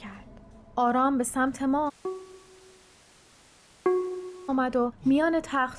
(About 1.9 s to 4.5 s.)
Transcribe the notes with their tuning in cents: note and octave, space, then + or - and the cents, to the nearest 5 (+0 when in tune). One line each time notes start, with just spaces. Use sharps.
F#4 +20
F#4 -20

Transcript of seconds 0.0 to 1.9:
کرد. آرام به سمت ما